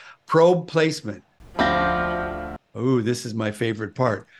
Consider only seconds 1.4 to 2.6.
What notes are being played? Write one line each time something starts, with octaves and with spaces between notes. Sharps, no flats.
D2 F3 G3 G4 E5 F5 B5 A#6